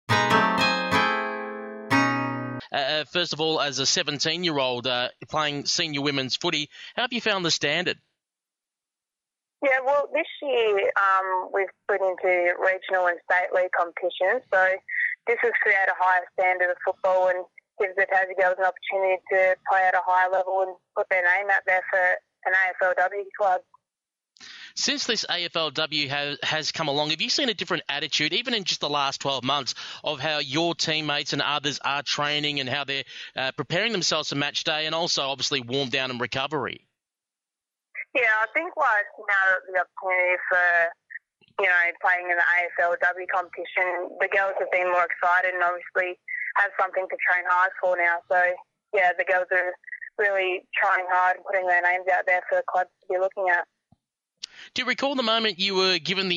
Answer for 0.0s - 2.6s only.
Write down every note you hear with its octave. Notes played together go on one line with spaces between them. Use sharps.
B2 G#3 D#4 B4 A#5
F#3 A3 C4 G4
C5 D#5 G#5
A3 E4 G#4 G5
B2 C#4 D#4 A#5